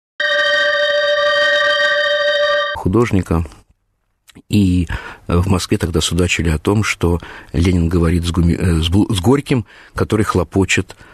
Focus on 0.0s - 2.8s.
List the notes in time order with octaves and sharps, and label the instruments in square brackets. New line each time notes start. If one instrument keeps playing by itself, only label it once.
[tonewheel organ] D5 G6 A#6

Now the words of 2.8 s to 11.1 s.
художника. И э, в Москве тогда судачили о том, что Ленин говорит с, Гуми... Э, с Горьким, который хлопочет